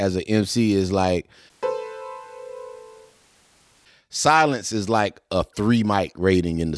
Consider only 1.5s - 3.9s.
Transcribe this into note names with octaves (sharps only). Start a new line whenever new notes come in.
A4 B4 C5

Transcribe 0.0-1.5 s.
as an MC is like